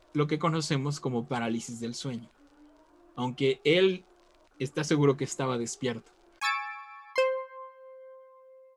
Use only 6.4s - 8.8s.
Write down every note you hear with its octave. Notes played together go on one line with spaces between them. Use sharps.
G#5 C#6 E6 A6 D7
C5 C6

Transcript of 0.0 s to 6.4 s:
lo que conocemos como parálisis del sueño. Aunque él está seguro que estaba despierto,